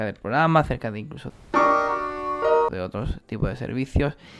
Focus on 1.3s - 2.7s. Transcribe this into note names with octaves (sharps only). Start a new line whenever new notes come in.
D4 G4 A#4 D#5 C#6
F#4
A#4 D#5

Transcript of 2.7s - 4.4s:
de otros tipos de servicios.